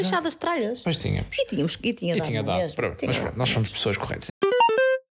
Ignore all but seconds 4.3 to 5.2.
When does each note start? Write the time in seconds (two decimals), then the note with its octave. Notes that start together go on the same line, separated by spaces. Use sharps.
4.43 G4
4.52 B4
4.60 A#5
4.69 A4
4.78 C5